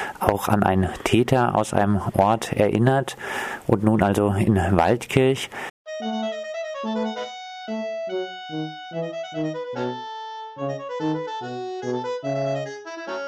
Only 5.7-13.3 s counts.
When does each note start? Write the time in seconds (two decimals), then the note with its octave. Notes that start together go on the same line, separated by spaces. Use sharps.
5.87 D#5
6.01 A3 F#5
6.11 F#5
6.22 E5
6.32 D#5
6.43 D#5
6.54 E5
6.63 D#5
6.74 C#5
6.84 A3 A4
6.95 B4
7.05 F#5
7.16 B4 D#5 F#5
7.68 A3 E5
8.08 F#3 F#5
8.50 D#3
8.92 E3 E5
9.02 D#5
9.12 E5
9.23 F#5
9.34 D#3 E5
9.44 D#5
9.54 B4
9.65 B4
9.74 B2 C#4 F#4 A4
10.58 C#3 C#5
10.69 D#5
10.79 C#5
10.89 B4
11.00 D#3 A4
11.14 B4
11.27 A4
11.41 B2 F#4
11.82 B2 G#4
11.93 A4
12.04 B4
12.24 C#3 E5
12.35 E5
12.45 E5
12.55 D#5
12.66 G#4
12.86 E4
12.97 E4
13.07 F#3 A3 C#4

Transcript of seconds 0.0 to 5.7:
auch an einen Täter aus einem Ort erinnert und nun also in Waldkirch.